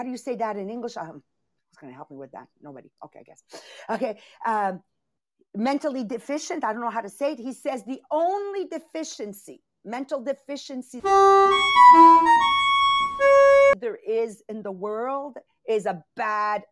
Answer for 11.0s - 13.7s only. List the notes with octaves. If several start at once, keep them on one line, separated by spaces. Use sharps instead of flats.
G4
C#6
B5
E4
A#5
C#6
C#5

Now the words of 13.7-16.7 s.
there is in the world is a bad